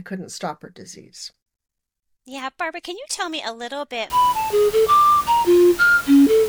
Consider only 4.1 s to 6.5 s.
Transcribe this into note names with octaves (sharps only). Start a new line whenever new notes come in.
B5
A5
G#4
A4
D6
A#5
F4
F6
C#4
A4